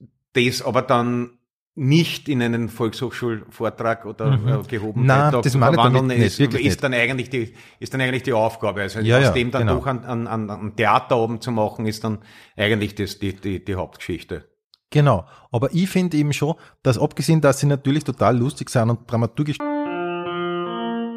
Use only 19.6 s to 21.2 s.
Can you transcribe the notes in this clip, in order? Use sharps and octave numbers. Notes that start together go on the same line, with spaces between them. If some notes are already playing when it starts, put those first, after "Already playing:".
Already playing: D4
F3
F3
A#3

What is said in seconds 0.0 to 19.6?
das aber dann nicht in einen Volkshochschulvortrag oder mhm. Äh, gehoben Nein, das zu verwandeln, nicht, ist, wirklich ist dann eigentlich die ist dann eigentlich die Aufgabe. Also ja, aus ja, dem dann genau. doch an, an, an Theater oben zu machen, ist dann eigentlich das, die, die, die Hauptgeschichte. Genau. Aber ich finde eben schon, dass abgesehen, dass sie natürlich total lustig sind und dramaturgisch